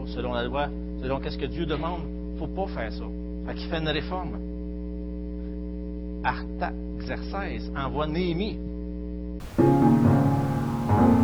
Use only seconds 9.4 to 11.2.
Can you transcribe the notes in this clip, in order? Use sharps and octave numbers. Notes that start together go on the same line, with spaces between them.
C#3 F3
A#2 D#3
G#2 C#3
G#2
F2 A#2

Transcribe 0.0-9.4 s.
Selon la loi, selon qu'est-ce que Dieu demande, il ne faut pas faire ça. Fait qu'il fait une réforme. Artaxerxès envoie Néhémie.